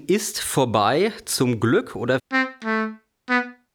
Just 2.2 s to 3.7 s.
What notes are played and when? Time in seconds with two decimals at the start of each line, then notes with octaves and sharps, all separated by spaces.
2.33 C4
2.64 A3
3.29 B3